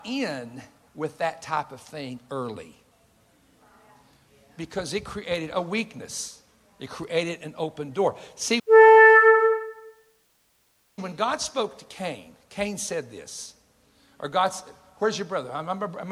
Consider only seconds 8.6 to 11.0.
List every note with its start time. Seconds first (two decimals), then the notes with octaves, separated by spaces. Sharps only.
8.69 A4